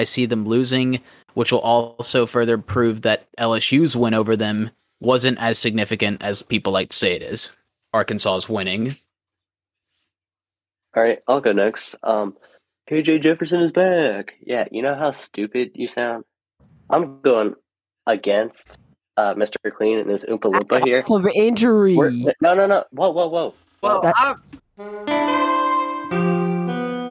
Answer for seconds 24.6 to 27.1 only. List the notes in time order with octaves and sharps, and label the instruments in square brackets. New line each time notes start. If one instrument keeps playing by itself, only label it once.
[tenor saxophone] G#3
[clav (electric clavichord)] D4 E4
[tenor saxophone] C5
[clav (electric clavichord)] F3 [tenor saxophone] G4
[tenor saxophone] B3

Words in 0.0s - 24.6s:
see them losing, which will also further prove that LSU's win over them wasn't as significant as people like to say it is. Arkansas's winning. All right, I'll go next. Um, KJ Jefferson is back. Yeah, you know how stupid you sound. I'm going against uh, Mr. Clean and his Oompa Loompa here. Of injury. We're- no, no, no. Whoa, whoa, whoa. Well, That-